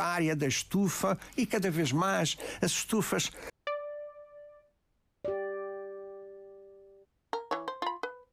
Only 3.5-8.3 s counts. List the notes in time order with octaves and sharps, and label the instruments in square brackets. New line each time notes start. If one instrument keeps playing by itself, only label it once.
[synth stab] D5
[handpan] G4 D5
[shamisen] A#4
E3 C#5
C5
F4 B5
B4